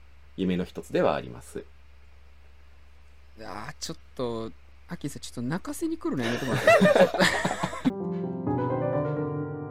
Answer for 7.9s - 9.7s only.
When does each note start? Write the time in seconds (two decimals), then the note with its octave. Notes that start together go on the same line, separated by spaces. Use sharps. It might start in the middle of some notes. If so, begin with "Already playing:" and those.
Already playing: G3
8.00 F3
8.23 C3
8.47 E1 G#4
8.58 B4
8.69 D#3 C5
8.82 D5
8.93 D3 D5
9.05 A#4
9.16 D3 A#4